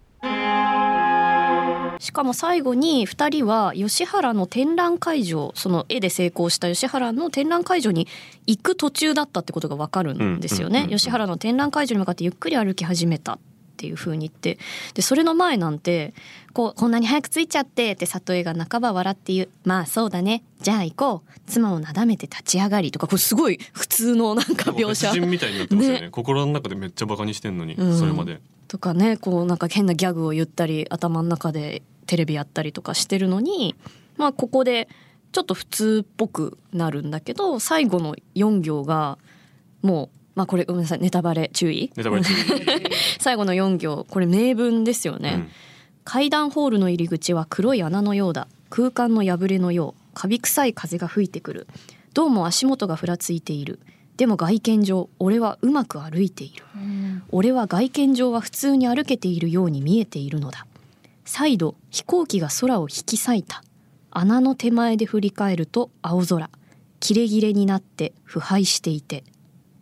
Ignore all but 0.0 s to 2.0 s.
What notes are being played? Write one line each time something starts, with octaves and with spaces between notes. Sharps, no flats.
G#3 C4 G#5
F3 C4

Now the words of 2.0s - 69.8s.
しかも最後に2人は吉原の展覧会場その絵で成功した吉原の展覧会場に 行く途中だったってことが分かるんですよね。うんうんうん。うん吉原の展覧会場に向かってゆっくり歩き始めた。っていう風に言ってでそれの前なんてこうこんなに早く着いちゃってって里江が半ば笑って言うまあそうだね。じゃあ行こう。妻をなだめて立ち上がりとかこれすごい普通のなんか描写。別人みたいになってますよね。ね心の中でめっちゃバカにしてんのに、うん。それまで。とかねこうなんか変なギャグを言ったり頭の中でテレビやったりとかしてるのにまあここで ちょっと普通っぽくなるんだけど最後の4行が もうまあこれごめんなさい。ネタバレ注意。最後の4行。これ名文ですよね、うん。階段ホールの入り口は黒い穴のようだ。空間の破れのよう。カビ臭い風が吹いてくる。どうも足元がふらついている。でも外見上俺はうまく歩いている。俺は外見上は普通に歩けているように見えているのだ。再度飛行機が空を引き裂いた。穴の手前で振り返ると青空。キレキレになって腐敗していて